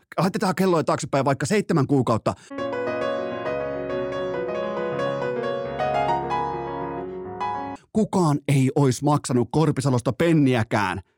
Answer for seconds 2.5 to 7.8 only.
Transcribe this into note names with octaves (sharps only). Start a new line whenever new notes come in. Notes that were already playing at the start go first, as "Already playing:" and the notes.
Already playing: C#4
A#2 C#5
C#4 B4
A#2 B4 D#5
A#2 C#5
F#3
A#2
C#2 B4 D#5
C#4
F#3
B2 C#5
B2
C#5
F#3
F3 B4
G#3 D#5
C#5
G#3
F3 B4
C#3
C#5
C#3
B2 B4
A#3
C#5
A#3
C#2
C#2 D#5 F#5
C#2 F5 G#5
F3 F#5 A#5
A#3
G#5 B5
A#3
F3
C#4
F3
F#3
F#3
G#2
G#2 G#5 B5
C#4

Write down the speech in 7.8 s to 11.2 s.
kukaan ei olisi maksanut Korpisalosta penniäkään.